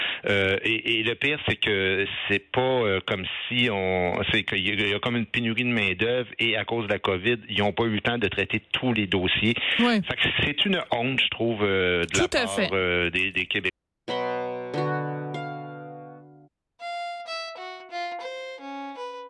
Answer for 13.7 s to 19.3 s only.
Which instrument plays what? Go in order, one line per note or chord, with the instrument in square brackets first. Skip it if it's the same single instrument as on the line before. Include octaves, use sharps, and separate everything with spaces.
[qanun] B2 F#3 B5 C6
D3 B3 F#4
F5
[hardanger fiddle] F5
E5
F#4
F4
C5
C#4
B4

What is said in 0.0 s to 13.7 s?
Euh, et, et le pire c'est que c'est pas euh, comme si on c'est qu'il y, y a comme une pénurie de main d'œuvre et à cause de la Covid ils ont pas eu le temps de traiter tous les dossiers. Oui. Fait que c'est une honte, je trouve, euh, de Tout la part des, des Québécois